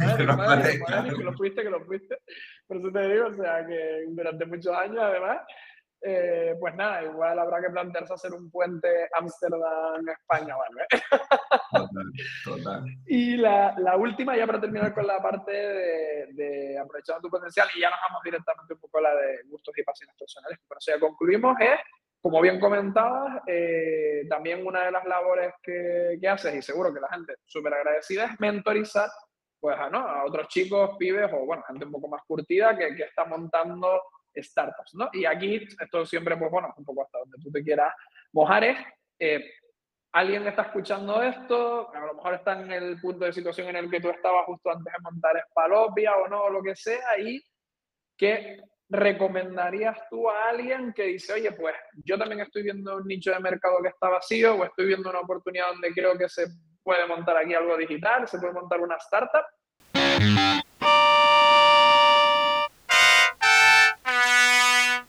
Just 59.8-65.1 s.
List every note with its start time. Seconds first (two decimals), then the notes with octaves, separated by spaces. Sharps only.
59.95 C#4 F4
60.19 G#2
60.37 D4 G5
60.83 D5 A#5
62.90 B4 C5 D#5 F5 F#5
63.43 A4 F#5 G5 A5
64.07 B3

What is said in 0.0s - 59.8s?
que, no que lo fuiste, que lo fuiste. Por eso te digo, o sea, que durante muchos años, además, eh, pues nada, igual habrá que plantearse hacer un puente Ámsterdam-España, ¿vale? Total, total. Y la, la, última, ya para terminar con la parte de, de aprovechando tu potencial, y ya nos vamos directamente un poco a la de gustos y pasiones personales, pero si ya concluimos, es, como bien comentabas, eh, también una de las labores que, que, haces, y seguro que la gente súper agradecida, es mentorizar pues, a, ¿no? a otros chicos, pibes, o bueno, gente un poco más curtida que, que está montando startups, ¿no? Y aquí, esto siempre, pues bueno, un poco hasta donde tú te quieras mojar es, eh, alguien está escuchando esto, a lo mejor está en el punto de situación en el que tú estabas justo antes de montar Espalopia o no, o lo que sea, y ¿qué recomendarías tú a alguien que dice, oye, pues yo también estoy viendo un nicho de mercado que está vacío o estoy viendo una oportunidad donde creo que se puede montar aquí algo digital, se puede montar una startup?